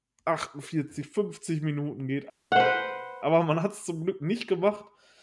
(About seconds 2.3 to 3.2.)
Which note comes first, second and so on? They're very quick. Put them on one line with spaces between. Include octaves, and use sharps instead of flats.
F#5 C5 B4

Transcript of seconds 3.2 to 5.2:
Aber man hat es zum Glück nicht gemacht,